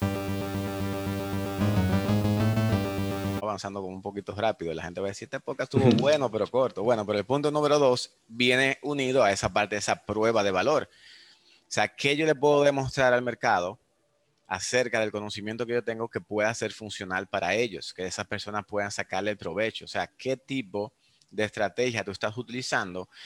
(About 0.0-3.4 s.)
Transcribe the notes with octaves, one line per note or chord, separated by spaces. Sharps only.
G2 G3
G#2 G#3
F#2 F#3
G2 G3
G#2 G#3
G#2 G#3
A2 A3
A2 A3
G2 G3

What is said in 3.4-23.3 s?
avanzando con un poquito rápido, la gente va a decir, este podcast estuvo bueno, pero corto. Bueno, pero el punto número dos viene unido a esa parte, de esa prueba de valor. O sea, ¿qué yo le puedo demostrar al mercado acerca del conocimiento que yo tengo que pueda ser funcional para ellos, que esas personas puedan sacarle el provecho? O sea, ¿qué tipo de estrategia tú estás utilizando